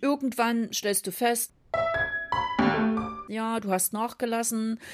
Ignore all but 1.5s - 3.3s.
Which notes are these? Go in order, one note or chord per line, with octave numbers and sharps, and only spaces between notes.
E5
G#6
B5
D#2
A3
D6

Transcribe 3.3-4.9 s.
ja, du hast nachgelassen,